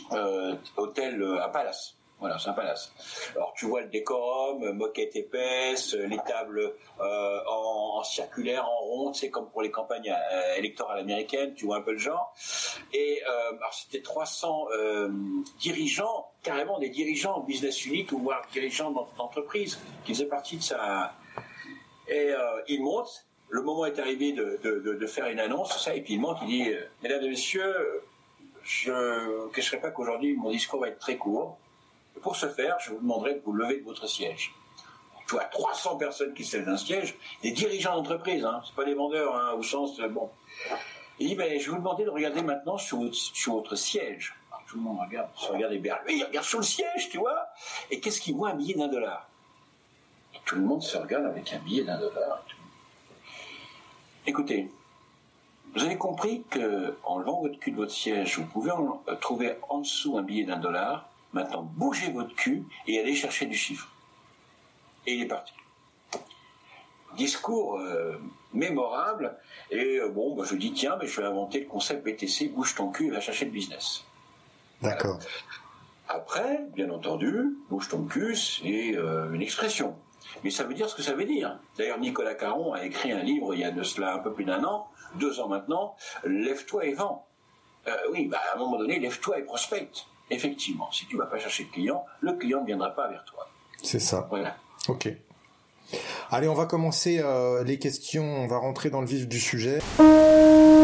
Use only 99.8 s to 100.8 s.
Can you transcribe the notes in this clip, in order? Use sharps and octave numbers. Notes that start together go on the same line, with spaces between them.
D#4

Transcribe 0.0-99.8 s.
hôtel à Palace. Voilà, c'est un palace. Alors tu vois le décorum, moquette épaisse, les tables euh, en, circulaire, en rond, c'est comme pour les campagnes euh, électorales américaines, tu vois un peu le genre. Et euh, alors c'était 300 dirigeants, carrément des dirigeants business unit ou voire dirigeants d'entreprise qui faisaient partie de ça. Et il monte. Le moment est arrivé de, faire une annonce, ça, et puis il monte, il dit, mesdames et messieurs, je ne cacherai pas qu'aujourd'hui mon discours va être très court pour ce faire, je vous demanderai de vous lever de votre siège. Tu vois, 300 personnes qui se lèvent d'un siège, des dirigeants d'entreprise, hein, c'est pas des vendeurs, hein, au sens, euh, bon. Il dit, ben, je vais vous demander de regarder maintenant sur votre, siège. tout le monde regarde, se regarde les Lui, il regarde sur le siège, tu vois. Et qu'est-ce qu'il voit Un billet d'un dollar? Tout le monde se regarde avec un billet d'un dollar. Écoutez, vous avez compris que en levant votre cul de votre siège, vous pouvez euh, trouver en dessous un billet d'un dollar Maintenant, bougez votre cul et allez chercher du chiffre. Et il est parti. Discours euh, mémorable. Et euh, bon, bah, je dis tiens, mais je vais inventer le concept BTC, bouge ton cul et va chercher le business. D'accord. Après, bien entendu, bouge ton cul, c'est euh, une expression. Mais ça veut dire ce que ça veut dire. D'ailleurs, Nicolas Caron a écrit un livre il y a de cela un peu plus d'un an, deux ans maintenant, Lève-toi et vends. oui, bah, à un moment donné, lève-toi et prospecte effectivement, si tu ne vas pas chercher le client, le client ne viendra pas vers toi. C'est ça. Voilà. Ok. Allez, on va commencer euh, les questions, on va rentrer dans le vif du sujet,